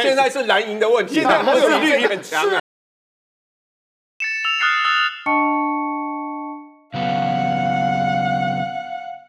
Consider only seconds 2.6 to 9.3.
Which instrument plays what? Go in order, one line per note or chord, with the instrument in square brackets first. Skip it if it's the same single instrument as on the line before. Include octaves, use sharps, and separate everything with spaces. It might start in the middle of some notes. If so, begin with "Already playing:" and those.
[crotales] A6 C#7 E7
E6 F7
D#6 F6 F#6 A6 C7 C#7
D#6 E6 A6
[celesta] D4 D#5 G5 A5 C#6 C#7
[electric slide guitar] C#3 F#3 B3 [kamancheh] F5 F#5